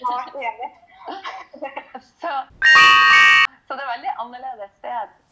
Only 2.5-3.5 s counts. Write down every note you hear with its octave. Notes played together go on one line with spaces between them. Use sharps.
G6 A6 A#6 F7
C#6 D#6 D7 E7 F#7
D6 C#7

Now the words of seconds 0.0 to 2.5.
Ja, enig. Så,